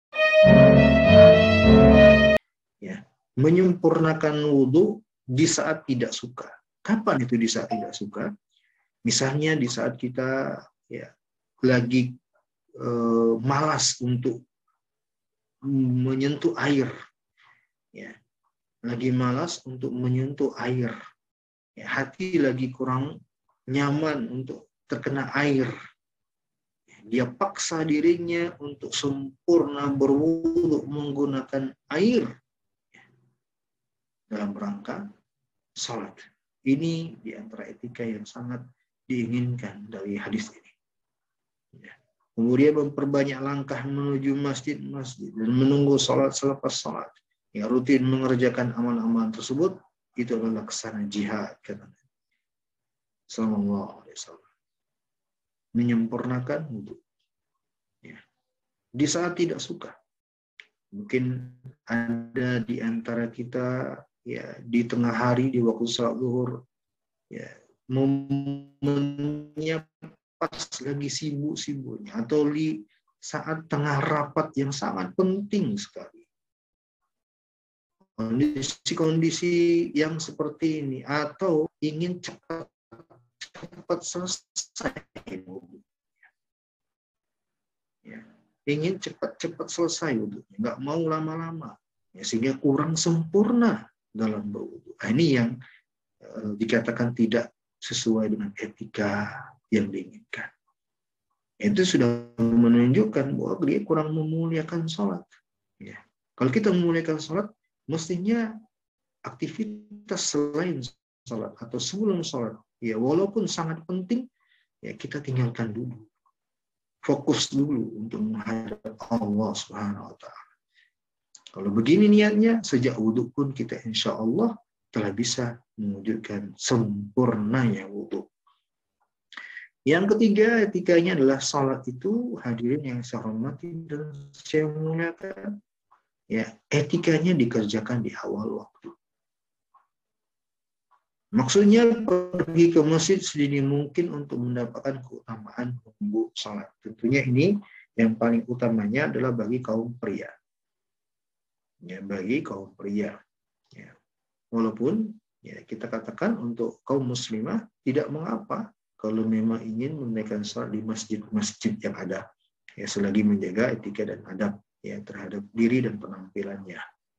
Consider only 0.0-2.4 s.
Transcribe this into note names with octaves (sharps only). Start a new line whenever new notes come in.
D#5
C#2 C3 F#3 A3
E5
F#2 E3 A3 D#5
E5
C#2 C3 F#3 A3
D#5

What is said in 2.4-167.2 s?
Ya, menyempurnakan wudhu di saat tidak suka. Kapan itu di saat tidak suka? Misalnya di saat kita ya lagi eh, malas untuk menyentuh air, ya, lagi malas untuk menyentuh air, ya, hati lagi kurang nyaman untuk terkena air, dia paksa dirinya untuk sempurna berwudhu menggunakan air dalam rangka salat. Ini di antara etika yang sangat diinginkan dari hadis ini. Ya. Kemudian memperbanyak langkah menuju masjid-masjid dan menunggu salat selepas salat. Yang rutin mengerjakan amal-amal tersebut itu adalah ke sana jihad kata Sallallahu alaihi menyempurnakan wudhu. Ya. Di saat tidak suka. Mungkin ada di antara kita ya di tengah hari di waktu salat zuhur ya momennya pas lagi sibuk-sibuknya atau di saat tengah rapat yang sangat penting sekali. Kondisi-kondisi yang seperti ini atau ingin cepat cepat selesai ya. ingin cepat-cepat selesai nggak mau lama-lama, ya, sehingga kurang sempurna dalam berwudhu. Nah, ini yang uh, dikatakan tidak sesuai dengan etika yang diinginkan. Itu sudah menunjukkan bahwa dia kurang memuliakan sholat. Ya. Kalau kita memuliakan sholat, mestinya aktivitas selain sholat atau sebelum sholat, ya walaupun sangat penting, ya kita tinggalkan dulu. Fokus dulu untuk menghadap Allah Subhanahu wa taala. Kalau begini niatnya, sejak wudhu pun kita insya Allah telah bisa mewujudkan sempurnanya wudhu. Yang ketiga, etikanya adalah salat itu hadirin yang saya hormati dan saya muliakan. Ya, etikanya dikerjakan di awal waktu. Maksudnya pergi ke masjid sedini mungkin untuk mendapatkan keutamaan menunggu salat. Tentunya ini yang paling utamanya adalah bagi kaum pria. Ya, bagi kaum pria. Ya. Walaupun ya kita katakan untuk kaum muslimah tidak mengapa kalau memang ingin menunaikan salat di masjid-masjid yang ada ya selagi menjaga etika dan adab ya terhadap diri dan penampilannya